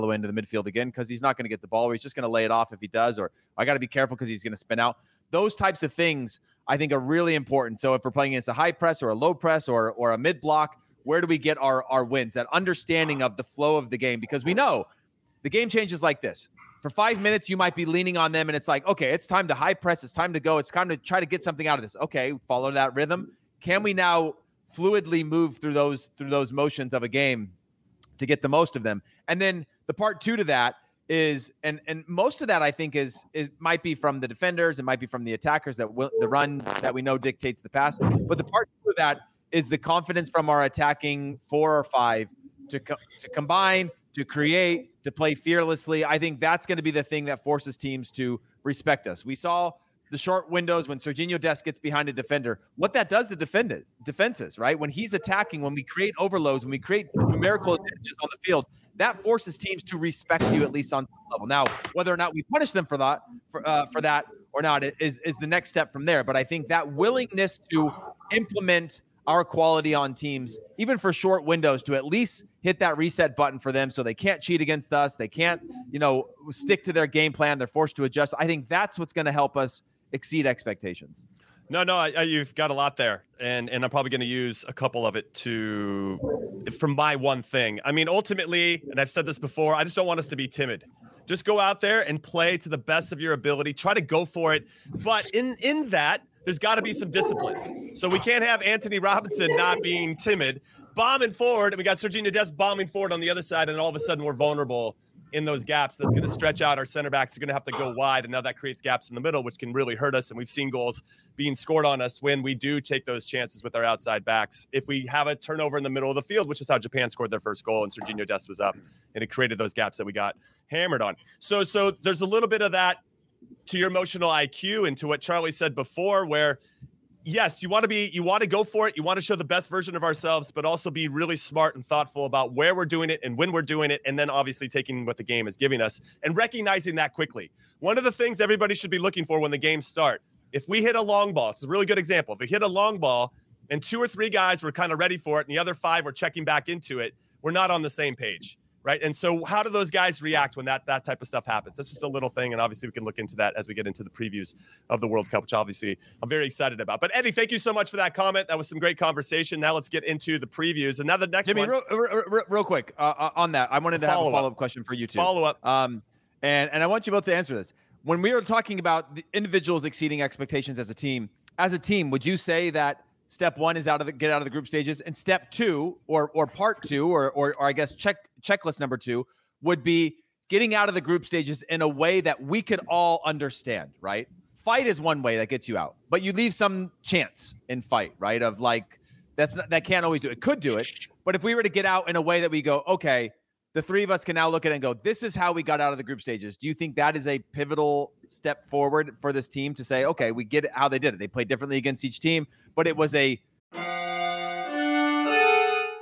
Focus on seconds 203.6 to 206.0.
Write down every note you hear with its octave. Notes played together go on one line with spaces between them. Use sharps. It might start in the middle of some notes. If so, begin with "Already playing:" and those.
F3 F5 F#5
D4 F#5
G#4 A4 F#5 D#6 F6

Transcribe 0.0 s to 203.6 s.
the way into the midfield again because he's not going to get the ball or he's just going to lay it off if he does, or I got to be careful because he's going to spin out. Those types of things I think are really important. So if we're playing against a high press or a low press or or a mid block, where do we get our our wins? That understanding of the flow of the game because we know the game changes like this. For five minutes, you might be leaning on them, and it's like, okay, it's time to high press. It's time to go. It's time to try to get something out of this. Okay, follow that rhythm. Can we now fluidly move through those through those motions of a game to get the most of them? And then the part two to that is and and most of that I think is is might be from the defenders, it might be from the attackers that will, the run that we know dictates the pass. But the part two of that is the confidence from our attacking four or five to co- to combine, to create, to play fearlessly. I think that's going to be the thing that forces teams to respect us. We saw the short windows when Serginho Dest gets behind a defender, what that does to defend it, defenses, right? When he's attacking, when we create overloads, when we create numerical advantages on the field, that forces teams to respect you at least on some level. Now, whether or not we punish them for that, for, uh, for that or not, is is the next step from there. But I think that willingness to implement our quality on teams, even for short windows, to at least hit that reset button for them so they can't cheat against us. They can't, you know, stick to their game plan. They're forced to adjust. I think that's what's going to help us exceed expectations. No, no, I, I, you've got a lot there, and and I'm probably going to use a couple of it to from my one thing. I mean, ultimately, and I've said this before, I just don't want us to be timid. Just go out there and play to the best of your ability. Try to go for it, but in in that, there's got to be some discipline. So we can't have Antonee Robinson not being timid, bombing forward, and we got Serginho Des bombing forward on the other side, and all of a sudden we're vulnerable in those gaps that's going to stretch out. Our center backs are going to have to go wide and now that creates gaps in the middle which can really hurt us and we've seen goals being scored on us when we do take those chances with our outside backs. If we have a turnover in the middle of the field which is how Japan scored their first goal and Serginho Des was up and it created those gaps that we got hammered on. So so there's a little bit of that to your emotional IQ and to what Charlie said before where yes, you want to be, you want to go for it. You want to show the best version of ourselves, but also be really smart and thoughtful about where we're doing it and when we're doing it. And then obviously taking what the game is giving us and recognizing that quickly. One of the things everybody should be looking for when the games start, if we hit a long ball, it's a really good example. If we hit a long ball and two or three guys were kind of ready for it and the other five were checking back into it, we're not on the same page right? And so, how do those guys react when that that type of stuff happens? That's just a little thing, and obviously, we can look into that as we get into the previews of the World Cup, which obviously I'm very excited about. But Eddie, thank you so much for that comment. That was some great conversation. Now let's get into the previews. And now the next Jimmy, one, real, real, real quick uh, uh, on that, I wanted to follow have a follow up question for you too. Follow up, um, and and I want you both to answer this. When we were talking about the individuals exceeding expectations as a team, as a team, would you say that? Step one is out of the get out of the group stages, and step two, or or part two, or or, or I guess check checklist number two would be getting out of the group stages in a way that we could all understand, right? Fight is one way that gets you out, but you leave some chance in fight, right? Of like that's not, that can't always do it. it. Could do it, but if we were to get out in a way that we go, okay, the three of us can now look at it and go, this is how we got out of the group stages. Do you think that is a pivotal step forward for this team to say, okay, we get how they did it. They played differently against each team, but it was a